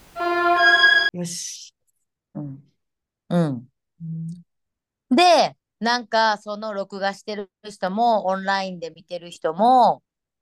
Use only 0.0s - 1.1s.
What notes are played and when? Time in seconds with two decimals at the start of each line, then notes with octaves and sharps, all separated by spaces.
0.17 F4
0.59 G#6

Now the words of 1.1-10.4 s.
よし。うん。うん。うん、で、なんか、その録画してる人も、オンラインで見てる人も、